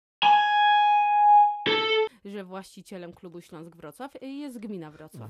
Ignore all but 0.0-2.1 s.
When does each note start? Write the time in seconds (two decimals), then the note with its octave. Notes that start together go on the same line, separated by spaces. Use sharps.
0.23 G#5
1.67 A4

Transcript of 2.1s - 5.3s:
że właścicielem klubu Śląsk Wrocław jest gmina Wrocław.